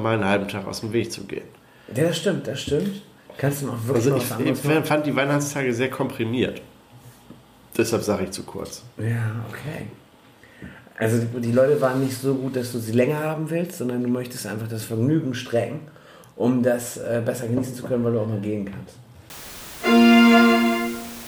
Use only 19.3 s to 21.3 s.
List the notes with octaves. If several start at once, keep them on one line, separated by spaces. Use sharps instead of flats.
A#3 F4 F5